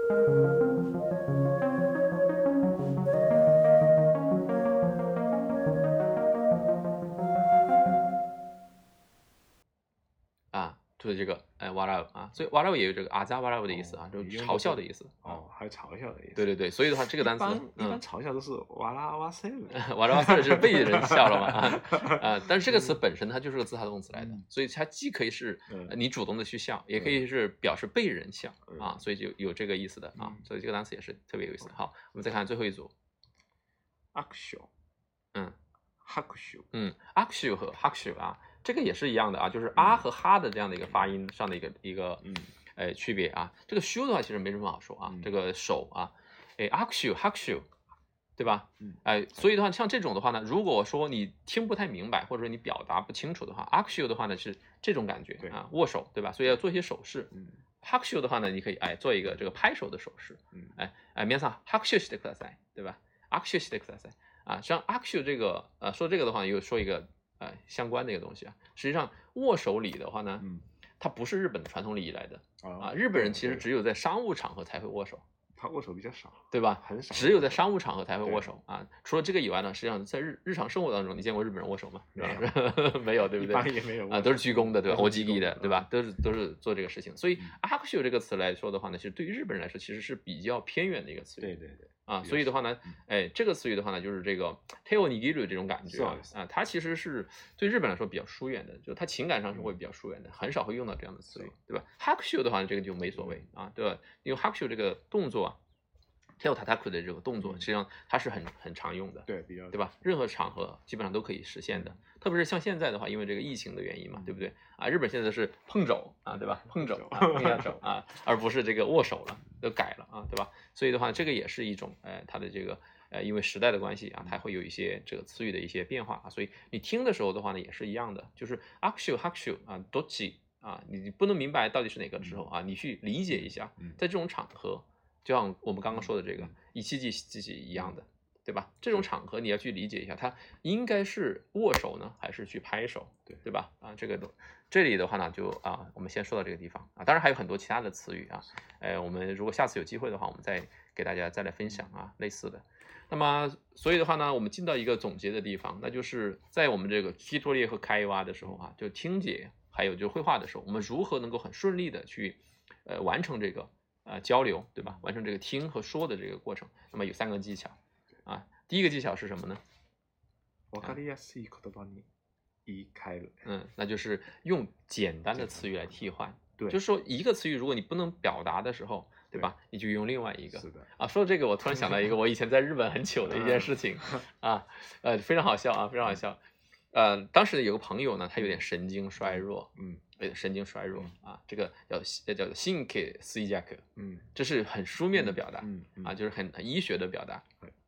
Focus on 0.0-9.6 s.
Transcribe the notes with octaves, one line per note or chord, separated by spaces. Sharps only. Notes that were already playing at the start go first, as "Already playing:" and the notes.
Already playing: A#4
G#3
C#3
F3
C4
F3
F3 D#5
F3 C#5
C#3
F3
C4
F3
D#4
F3
D#4
C#4
F#3
C#3
F#3
C#5
D#3 D#5
A#3
D#3
A#3
D#3
D#3
C#4
F#3
A#3 C#5
A#3
F3 C5
A#3
A#3 D#5
C#4
A#3 C#5
D#3
C#5
D#4 D#5
F#3
A#3
A#3
F3
F3
F3
F3
F#3 F5
F#3
F#3
C4
F#3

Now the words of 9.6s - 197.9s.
啊， 就是这个哎哇啦啊，所以哇啦也有这个阿扎哇啦的意思啊，就是嘲笑的意思啊。哦还有嘲笑的意思。对对对，所以的话，这个单词一般嘲笑都是哇啦哇塞的哇啦哇塞是被人笑了嘛啊 啊，但是这个词本身它就是个自他动词来的嗯，所以它既可以是你主动的去笑，也可以是表示被人笑啊，嗯所以就有这个意思的啊嗯，所以这个单词也是特别有意思。好，我们再看最后一组，握手嗯。拍手嗯，握手和拍手啊，这个也是一样的啊，就是啊和哈的这样的一个发音上的一个一个嗯呃区别啊。这个 shoe 的话其实没什么好说啊，嗯这个手啊，哎 akshu hakshu，对吧？嗯哎，所以的话，像这种的话呢，如果说你听不太明白，或者说你表达不清楚的话，akshu 的话呢是这种感觉对啊，握手，对吧？所以要做一些手势。嗯 hakshu 的话呢，你可以哎做一个这个拍手的手势，嗯哎哎，皆さん拍手してください，对吧？拍手してください 啊，像 akshu 这个呃说这个的话，又说一个 呃相关的一个东西啊，实际上握手礼的话呢，嗯它不是日本的传统礼仪来的啊，啊日本人其实只有在商务场合才会握手。他握手比较少，对吧？很少只有在商务场合才会握手啊。除了这个以外呢，实际上在日日常生活当中，你见过日本人握手吗？没有有， 没有，对不一对？般也没有啊，都是鞠躬的，对吧？都欧吉是鞠躬的，对吧？都是都是做这个事情。所以嗯阿克秀这个词来说的话呢，其实对于日本人来说，其实是比较偏远的一个词语。对对对，啊，所以的话呢嗯，哎，这个词语的话呢，就是这个 tail nigiru 这种感觉啊啊，它其实是对日本来说比较疏远的，就它情感上是会比较疏远的，很少会用到这样的词语，对吧？hakushu 的话呢，这个就没所谓啊，对吧？因为 hakushu 这个动作啊，tail tataku 的这个动作，嗯实际上它是很很常用的，对比较对吧？任何场合基本上都可以实现的，特别是像现在的话，因为这个疫情的原因嘛，对不对？啊，日本现在是碰肘啊，对吧？碰肘啊，碰 一下手啊，而不是这个握手了，都改了啊，对吧？所以的话，这个也是一种呃，它的这个 呃，因为时代的关系啊，它会有一些这个词语的一些变化啊，所以你听的时候的话呢，也是一样的，就是 akshu hakshu 啊，dochi 啊，你你不能明白到底是哪个时候啊，你去理解一下嗯，在这种场合，就像我们刚刚说的这个嗯一七季季季一样的。对吧？这种场合你要去理解一下，它应该是握手呢，还是去拍手？对对吧？啊，这个都这里的话呢，就啊，我们先说到这个地方啊，当然还有很多其他的词语啊，呃，我们如果下次有机会的话，我们再给大家再来分享啊，类似的。那么，所以的话呢，我们进到一个总结的地方，那就是在我们这个基托列和开挖的时候啊，就听解还有就是绘画的时候，我们如何能够很顺利的去呃完成这个呃交流，对吧？完成这个听和说的这个过程。那么有三个技巧啊，第一个技巧是什么呢？わかりやすい言葉に言い換える。嗯，那就是用简单的词语来替换。对，就是说一个词语，如果你不能表达的时候，对对吧？你就用另外一个。是的，啊，说到这个，我突然想到一个我以前在日本很糗的一件事情啊，呃，非常好笑啊，非常好笑。呃，当时有个朋友呢，他有点神经衰弱，嗯呃，神经衰弱啊，这个叫呃叫做 think s i j a k 嗯这是很书面的表达嗯嗯啊，就是很很医学的表达对。